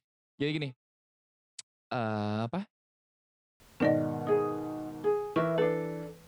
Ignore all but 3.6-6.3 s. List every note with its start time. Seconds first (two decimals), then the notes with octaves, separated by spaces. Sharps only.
3.80 G#2 B2 D#3 A#4 D5 D#5
4.27 D#4 G#4
5.04 G#4
5.36 E3 A#4 B4 E5 C#6
5.58 D4 A4 B4